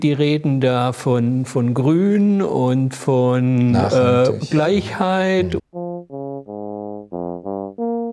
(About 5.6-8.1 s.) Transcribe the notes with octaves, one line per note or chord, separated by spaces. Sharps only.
F3
C#3
G#2
F2
G2
A#3